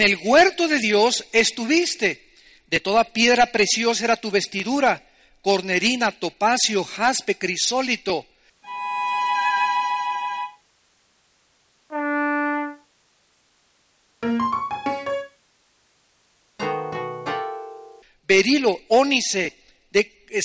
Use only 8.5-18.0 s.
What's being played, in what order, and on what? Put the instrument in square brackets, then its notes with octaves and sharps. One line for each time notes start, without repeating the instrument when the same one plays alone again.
[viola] G#5 B5
[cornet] D4
[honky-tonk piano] A#3
C6
C#6
G#5
C#4
C#5
[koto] D#3 A3 B3 F#4 C5 A#5
B2 F#4
F4 G4 A4 A#4 E5 F#5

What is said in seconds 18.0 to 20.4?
berilo, ónice, de